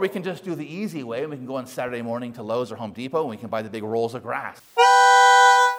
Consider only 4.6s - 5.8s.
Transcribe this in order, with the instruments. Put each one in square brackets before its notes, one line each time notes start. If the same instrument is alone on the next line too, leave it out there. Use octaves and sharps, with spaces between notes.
[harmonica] B4 G5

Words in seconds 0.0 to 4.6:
we can just do the easy way. We can go on Saturday morning to Lowe's or Home Depot and we can buy the big rolls of grass